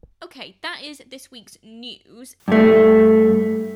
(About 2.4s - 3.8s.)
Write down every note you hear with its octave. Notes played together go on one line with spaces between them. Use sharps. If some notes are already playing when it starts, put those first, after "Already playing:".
G2 A3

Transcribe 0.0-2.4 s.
Okay, that is this week's news.